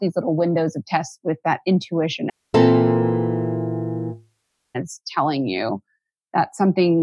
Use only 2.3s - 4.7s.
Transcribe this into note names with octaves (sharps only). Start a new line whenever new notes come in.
A#2 E3 A#3 C4 A4